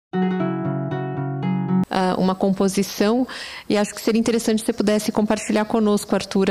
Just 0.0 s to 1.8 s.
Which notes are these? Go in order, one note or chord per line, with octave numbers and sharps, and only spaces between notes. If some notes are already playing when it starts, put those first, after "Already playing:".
F#3 F#4
G#4
F#4
C#3 E4
C#3
C#3 F#4
C#3
F#3 G#4
F#3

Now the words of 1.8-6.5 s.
uma composição. E acho que seria interessante se você pudesse compartilhar conosco, Arthur,